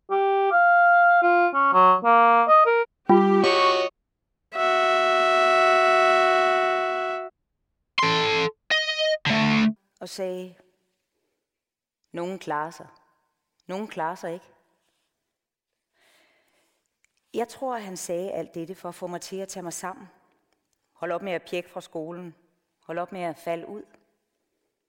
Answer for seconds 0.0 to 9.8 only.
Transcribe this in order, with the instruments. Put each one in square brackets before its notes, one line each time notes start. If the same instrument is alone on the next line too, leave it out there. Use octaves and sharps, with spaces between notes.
[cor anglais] G4
F5
F4
C#4
F#3
A#3
D#5
A#4
[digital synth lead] G3 [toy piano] F4 [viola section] G4
[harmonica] F#4 C#5 D#5 [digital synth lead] C#6
[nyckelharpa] F#4 E5
[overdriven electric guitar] A4 C6
D#5
D3 A3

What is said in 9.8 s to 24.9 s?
og sagde, nogen klarer seg. Nogen klarer seg ikke. Jeg tror, han sagde alt dette for å få meg til å ta meg sammen. Hold opp med å pjekke fra skolen. Hold opp med å falle ud.